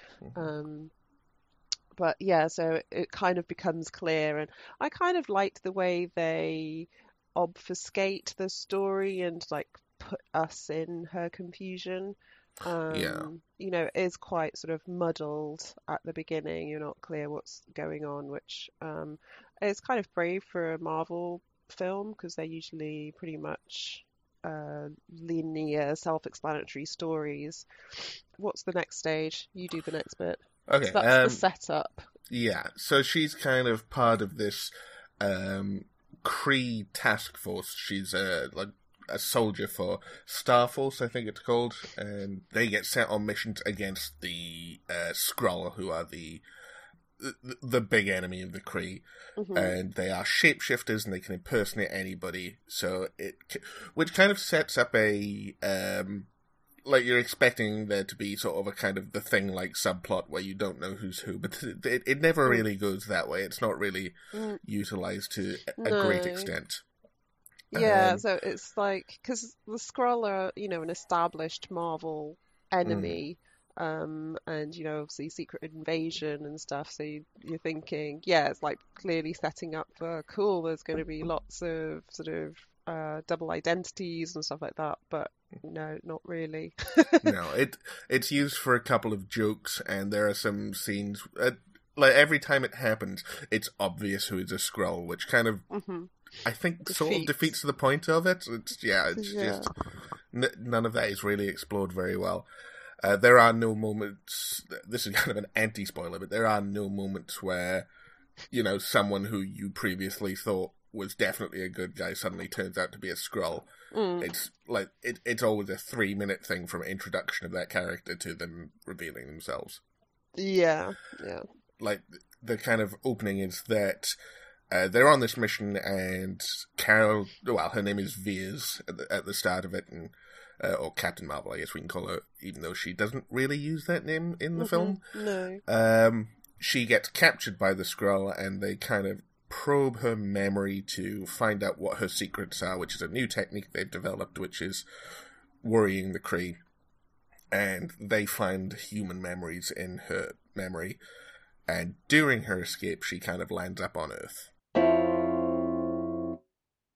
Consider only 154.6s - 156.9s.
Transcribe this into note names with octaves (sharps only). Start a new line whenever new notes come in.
F2 C4 E4 F4 C#5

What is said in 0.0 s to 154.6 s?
Mhm. Um, but yeah, so it kind of becomes clear, and I kind of liked the way they obfuscate the story and like put us in her confusion. Um, Yeah. You know, it is quite sort of muddled at the beginning. You're not clear what's going on, which um, is kind of brave for a Marvel film because they're usually pretty much uh, linear, self-explanatory stories. What's the next stage? You do the next bit. Okay. So that's um, the setup. Yeah, so she's kind of part of this um Kree task force. She's a like a soldier for Star Force, I think it's called, and they get sent on missions against the uh, Skrull, who are the the, big enemy of the Kree, Mhm. and they are shapeshifters and they can impersonate anybody. So it, which kind of sets up a um, like you're expecting there to be sort of a kind of the thing like subplot where you don't know who's who, but it, it never really goes that way. It's not really Mm. utilized to a a great extent. Yeah, Um, so it's like because the Skrull are, you know, an established Marvel enemy, um, and you know, obviously Secret Invasion and stuff. So you, you're thinking, yeah, it's like clearly setting up for cool. There's going to be lots of sort of uh, double identities and stuff like that, but no, not really. no, it it's used for a couple of jokes, and there are some scenes. Uh, like every time it happens, it's obvious who is a Skrull, which kind of hmm I think sort of Defeats. defeats the point of it. It's yeah, it's Yeah. just n- none of that is really explored very well. Uh, there are no moments. This is kind of an anti-spoiler, but there are no moments where you know someone who you previously thought was definitely a good guy suddenly turns out to be a Skrull. Mm. It's like it, it's always a three-minute thing from introduction of that character to them revealing themselves Yeah, yeah. like the kind of opening is that uh, they're on this mission and Carol, well, her name is Vers at the, at the start of it, and uh, or Captain Marvel, I guess we can call her, even though she doesn't really use that name in the film. No. Um, she gets captured by the Skrull, and they kind of probe her memory to find out what her secrets are, which is a new technique they've developed, which is worrying the Kree. And they find human memories in her memory. And during her escape, she kind of lands up on Earth.